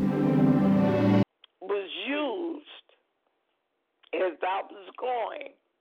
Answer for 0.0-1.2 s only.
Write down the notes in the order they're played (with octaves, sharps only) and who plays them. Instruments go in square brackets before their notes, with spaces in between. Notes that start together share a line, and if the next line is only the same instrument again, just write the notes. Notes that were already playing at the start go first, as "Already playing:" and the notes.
Already playing: [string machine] E2 D3 G3 C4
A2 G3 D4 F#4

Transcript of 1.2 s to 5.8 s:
was used as I was going